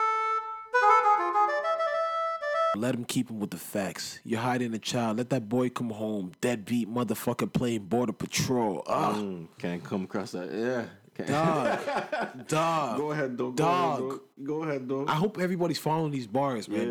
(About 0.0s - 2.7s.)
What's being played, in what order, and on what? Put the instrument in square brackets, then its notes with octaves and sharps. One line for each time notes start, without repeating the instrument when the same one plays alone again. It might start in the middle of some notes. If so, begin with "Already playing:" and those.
Already playing: [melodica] A4
B4
G#4
A4
G#4
F4
G#4
D5
E5
E5
D5
E5
D5
E5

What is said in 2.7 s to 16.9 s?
Let him keep him with the facts. You're hiding a child. Let that boy come home. Deadbeat motherfucker playing border patrol. Ah, Mm, can't come across that. Yeah, Can't- dog, dog. Go ahead. Go Dog. Ahead, though. Go ahead, though. I hope everybody's following these bars, man, Yeah.